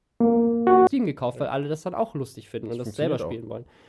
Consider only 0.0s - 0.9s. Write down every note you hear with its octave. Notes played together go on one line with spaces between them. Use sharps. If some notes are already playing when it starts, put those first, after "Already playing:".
A#3
F#4